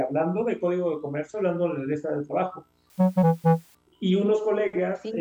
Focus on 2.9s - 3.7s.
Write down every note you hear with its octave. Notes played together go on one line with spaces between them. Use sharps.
F#3
F#3
E3
E3